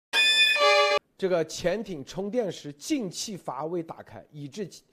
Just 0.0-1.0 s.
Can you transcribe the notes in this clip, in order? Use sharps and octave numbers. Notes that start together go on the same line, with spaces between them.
A6 D#7
G#4 D5